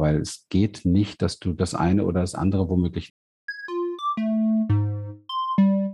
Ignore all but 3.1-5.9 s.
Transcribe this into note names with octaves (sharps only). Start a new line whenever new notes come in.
G#6
F4
D6
A3
G#2
C6
G3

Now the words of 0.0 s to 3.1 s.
weil es geht nicht, dass du das eine oder das andere womöglich